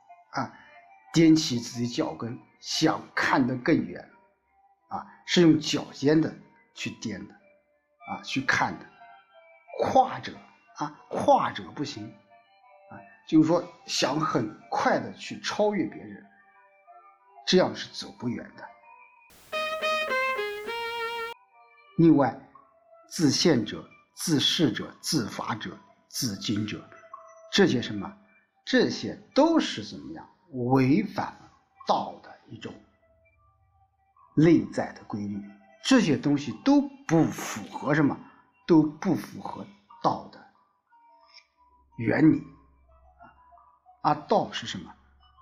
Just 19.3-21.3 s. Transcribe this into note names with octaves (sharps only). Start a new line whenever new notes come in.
D#5
D#5
C5
G#4
A#4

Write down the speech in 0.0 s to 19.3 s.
啊，踮起自己脚跟，想看得更远啊，是用脚尖的去踮的。啊，去看的，跨者啊，跨者不行啊，就是说想很快的去超越别人，这样是走不远的。